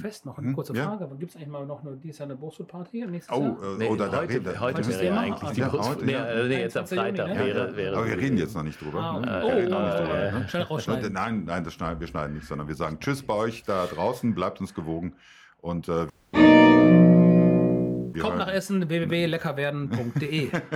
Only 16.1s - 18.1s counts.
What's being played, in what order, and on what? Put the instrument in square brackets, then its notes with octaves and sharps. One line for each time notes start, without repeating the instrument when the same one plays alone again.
[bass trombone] B1 [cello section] A#3 D#4 D5
[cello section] F3